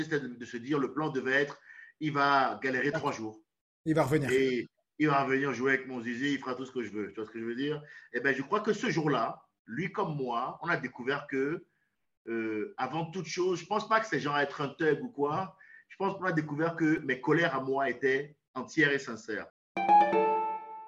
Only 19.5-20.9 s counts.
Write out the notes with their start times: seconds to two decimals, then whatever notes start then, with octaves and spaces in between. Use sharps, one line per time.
19.77 G5
19.89 G#5
20.01 D5
20.13 A4